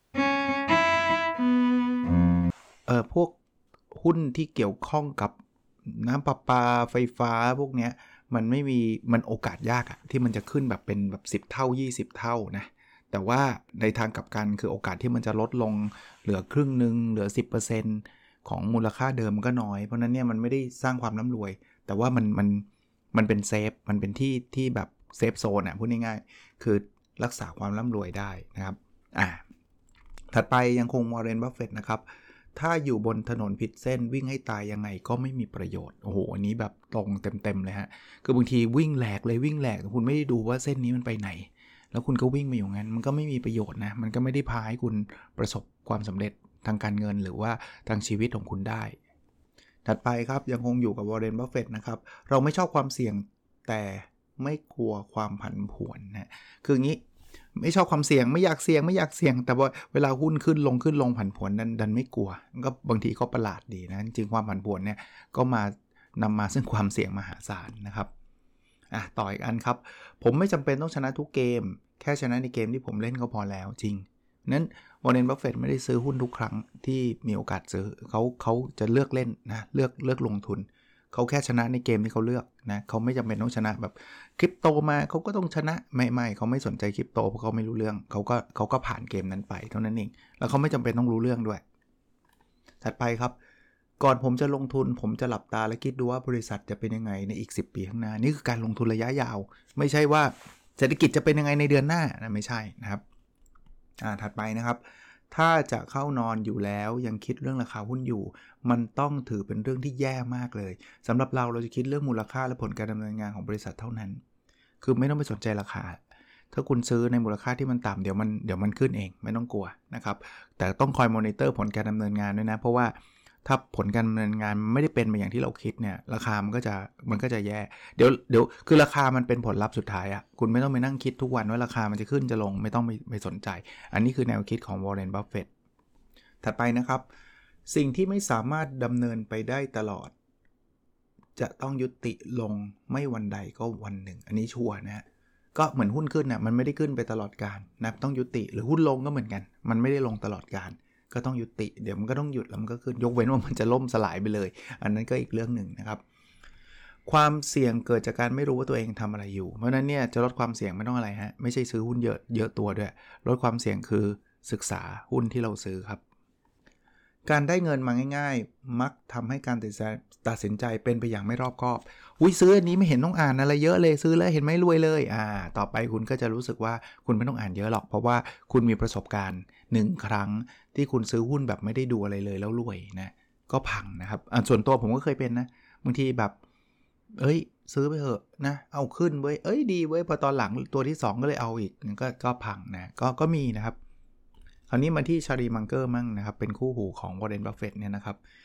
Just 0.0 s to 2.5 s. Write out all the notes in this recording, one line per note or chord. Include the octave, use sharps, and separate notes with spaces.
C#4
E4
B3
F2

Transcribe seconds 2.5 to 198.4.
เอ่อพวกหุ้นที่เกี่ยวข้องกับน้ำประปาไฟฟ้าพวกเนี้ยมันไม่มี มันโอกาสยากอะที่มันจะขึ้นแบบเป็นแบบ 10 เท่า 20 เท่านะ แต่ว่าในทางกลับกันคือโอกาสที่มันจะลดลง เหลือครึ่งหนึ่งเหลือ 10% ของมูลค่าเดิมก็น้อย เพราะนั้นเนี่ยมันไม่ได้สร้างความร่ำรวย แต่ว่ามันมัน มันเป็น safe มันเป็นที่ที่แบบ safe zone อะพูดง่ายๆ คือ รักษาความร่ำรวยได้นะครับอ่าถัดไปยังคงวอร์เรนบัฟเฟตนะครับถ้าอยู่บนถนนผิดเส้นวิ่งให้ตายยังไงก็ไม่มีประโยชน์ โอ้โห อันนี้แบบตรงเต็มๆเลยฮะคือบางทีวิ่งแหลกเลยวิ่งแหลก คุณไม่ได้ดูว่าเส้นนี้มันไปไหนแล้วคุณก็วิ่งมาอยู่งั้น มันก็ไม่มีประโยชน์นะ มันก็ไม่ได้พาให้คุณประสบความสำเร็จทางการเงินหรือว่าทางชีวิตของคุณได้ถัดไปครับยังคงอยู่กับวอร์เรนบัฟเฟตนะครับเราไม่ชอบความเสี่ยงแต่ไม่กลัวความผันผวนนะคืองี้ไม่ชอบความเสี่ยงไม่อยากเสี่ยงไม่อยากเสี่ยง แต่ว่าเวลาหุ้นขึ้นลงขึ้นลงผันผวนดันดันไม่กลัวก็บางทีก็ประหลาดดีนะจริงความผันผวนเนี่ยก็มานำมาซึ่งความเสี่ยงมหาศาลนะครับอะต่ออีกอันครับผมไม่จำเป็นต้องชนะทุกเกมแค่ชนะในเกมที่ผมเล่นก็พอแล้วจริงนั้นวอร์เรนบัฟเฟตไม่ได้ซื้อหุ้นทุกครั้งที่มีโอกาสซื้อเขาเขาจะเลือกเล่นนะเลือกเลือกลงทุนเขาแค่ชนะในเกมที่เขาเลือกนะเขาไม่จำเป็นต้องชนะแบบคริปโตมาเขาก็ต้องชนะไม่ไม่เขาไม่สนใจคริปโตเพราะเขาไม่รู้เรื่องเขาก็เขาก็ผ่านเกมนั้นไปเท่านั้นเองแล้วเขาไม่จำเป็นต้องรู้เรื่องด้วยถัดไปครับ ก่อนผมจะลงทุนผมจะหลับตาและคิดดูว่าบริษัทจะเป็นยังไงในอีก 10 ปีข้างหน้า นี่คือการลงทุนระยะยาว ไม่ใช่ว่าเศรษฐกิจจะเป็นยังไงในเดือนหน้านะไม่ใช่นะครับอ่าถัดไปนะครับถ้าจะเข้านอนอยู่แล้วยังคิดเรื่องราคาหุ้นอยู่มันต้องถือเป็นเรื่องที่แย่มากเลยสำหรับเราเราจะคิดเรื่องมูลค่าและผลการดำเนินงานของบริษัทเท่านั้นคือไม่ต้องไปสนใจราคาถ้าคุณซื้อในมูลค่าที่มันต่ำเดี๋ยวมันเดี๋ยวมันขึ้นเองไม่ต้องกลัวนะครับแต่ต้องคอยมอนิเตอร์ผลการดำเนินงานด้วยนะเพราะว่าถ้าผลการดำเนินงานไม่ได้เป็นไปอย่างที่เราคิดเนี่ยราคามันก็จะมันก็จะแย่เดี๋ยวเดี๋ยวคือราคามันเป็นผลลัพธ์สุดท้ายอะคุณไม่ต้องไปนั่งคิดทุกวันว่าราคามันจะขึ้นจะลงไม่ต้องไปไปสนใจอันนี้คือแนวคิดของวอร์เรนบัฟเฟตถัดไปนะครับสิ่งที่ไม่สามารถดำเนินไปได้ตลอดจะต้องยุติลงไม่วันใดก็วันหนึ่ง อันนี้ชัวร์นะฮะก็เหมือนหุ้นขึ้นนะ่ะมันไม่ได้ขึ้นไปตลอดการนะต้องยุติหรือหุ้นลงก็เหมือนกัน มันไม่ได้ลงตลอดการก็ต้องยุติเดี๋ยวมันก็ต้องหยุดแล้วมันก็ขึ้นยกเว้นว่ามันจะล่มสลายไปเลยอันนั้นก็อีกเรื่องหนึ่งนะครับความเสี่ยงเกิดจากการไม่รู้ว่าตัวเองทำอะไรอยู่ เพราะนั้นเนี่ยจะลดความเสี่ยงไม่ต้องอะไรฮะไม่ใช่ซื้อหุ้นเยอะเยอะตัวด้วยลดความเสี่ยงคือศึกษาหุ้นที่เราซื้อครับการได้เงินมาง่าย ๆ มักทำให้การตัดสินใจเป็นไปอย่างไม่รอบคอบอุ้ยซื้ออันนี้ไม่เห็นต้องอ่านอะไรเยอะเลยซื้อแล้วเห็นไม่รวยเลยอ่าต่อไปคุณก็จะรู้สึกว่าคุณไม่ต้องอ่านเยอะหรอกเพราะว่าคุณมีประสบการณ์ 1 ครั้ง ที่คุณซื้อหุ้นแบบไม่ได้ดูอะไรเลยแล้วรวยนะก็พังนะครับอ่าส่วนตัวผมก็เคยเป็นนะบางทีแบบเอ้ย ซื้อไปเถอะนะเอาขึ้นเว้ยเอ้ยดีเว้ยพอตอนหลังตัวที่ 2 ก็เลยเอาอีกก็ก็พังนะก็ก็มีนะครับ คราวนี้มาที่ชาร์ลีมังเกอร์มั่งนะครับ เป็นคู่หูของวอร์เรนบัฟเฟตเนี่ยนะครับ